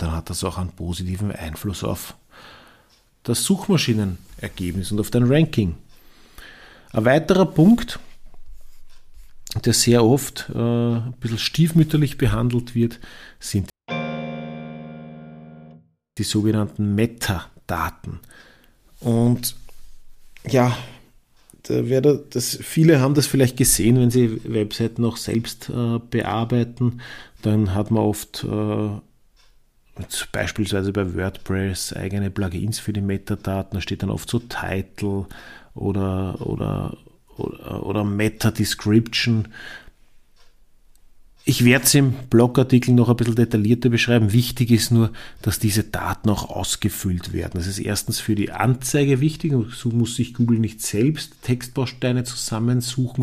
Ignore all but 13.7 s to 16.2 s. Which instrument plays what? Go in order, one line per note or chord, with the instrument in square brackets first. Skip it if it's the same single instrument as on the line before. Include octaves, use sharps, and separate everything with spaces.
[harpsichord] A#1 D#2 C5 D6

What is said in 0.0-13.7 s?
dann hat das auch einen positiven Einfluss auf das Suchmaschinenergebnis und auf dein Ranking. Ein weiterer Punkt, der sehr oft äh, ein bisschen stiefmütterlich behandelt wird, sind